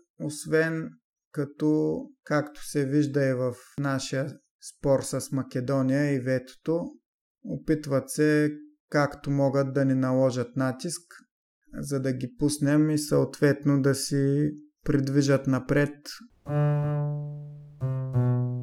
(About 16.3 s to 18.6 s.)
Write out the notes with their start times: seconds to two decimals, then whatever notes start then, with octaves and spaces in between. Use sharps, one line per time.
16.48 D3
17.81 C3
18.14 B2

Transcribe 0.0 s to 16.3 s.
освен като, както се вижда и в нашия спор с Македония и ветото, опитват се както могат да ни наложат натиск, за да ги пуснем и съответно да си придвижат напред